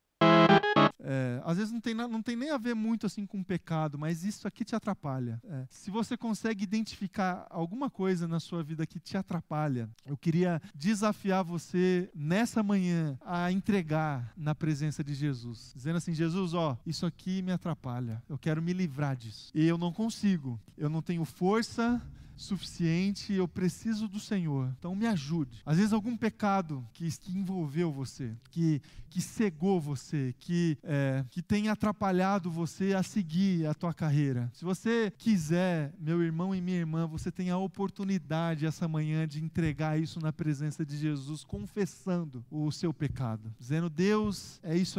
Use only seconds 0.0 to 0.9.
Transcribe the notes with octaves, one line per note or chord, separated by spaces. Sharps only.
E3 G#3 E4 C5
E3 G3 G#3 G4
G#4
D3 G#3 C#4 D#4 E4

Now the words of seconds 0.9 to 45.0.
É, às vezes não tem, não tem nem a ver muito assim com pecado, mas isso aqui te atrapalha. É, se você consegue identificar alguma coisa na sua vida que te atrapalha, eu queria desafiar você nessa manhã a entregar na presença de Jesus, dizendo assim: Jesus, ó, isso aqui me atrapalha. Eu quero me livrar disso. E eu não consigo. Eu não tenho força suficiente, eu preciso do Senhor. Então me ajude. Às vezes algum pecado que, que envolveu você, que, que cegou você, que, é, que tem atrapalhado você a seguir a tua carreira. Se você quiser, meu irmão e minha irmã, você tem a oportunidade essa manhã de entregar isso na presença de Jesus, confessando o seu pecado. Dizendo, Deus, é isso